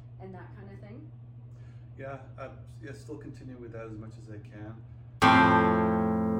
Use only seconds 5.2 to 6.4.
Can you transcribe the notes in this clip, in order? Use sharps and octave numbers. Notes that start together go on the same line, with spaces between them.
F2 A2 G5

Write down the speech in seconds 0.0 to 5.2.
and that kind of thing. Yeah, I yeah, still continue with that as much as I can.